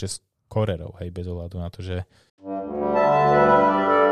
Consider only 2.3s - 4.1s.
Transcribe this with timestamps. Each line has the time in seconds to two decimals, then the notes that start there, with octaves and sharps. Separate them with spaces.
2.41 G2
2.59 D2
2.77 G3
2.95 D3 E5 A5
3.14 D2
3.31 G3 B4 E5
3.49 G2
3.67 G3 D5
3.77 E5
3.86 G2 A4 D5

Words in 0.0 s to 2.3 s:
že skorerov, hej, bez ohľadu na to, že